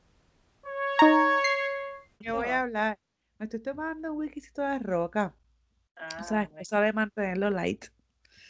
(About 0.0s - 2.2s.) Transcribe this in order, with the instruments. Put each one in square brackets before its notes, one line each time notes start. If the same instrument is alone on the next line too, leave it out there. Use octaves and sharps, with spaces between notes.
[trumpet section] C#5
[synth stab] D#4 A#5
C7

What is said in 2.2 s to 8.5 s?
que voy a hablar. Me estoy tomando un whiskycito de roca. O sea, eso sabe mantenerlo light.